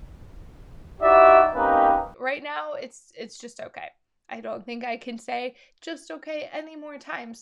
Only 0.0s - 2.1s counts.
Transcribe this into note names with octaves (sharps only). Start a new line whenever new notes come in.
D#4 E4 F#4 G4 D5 E5
A#3 C4 C#4 D#4 G4 B4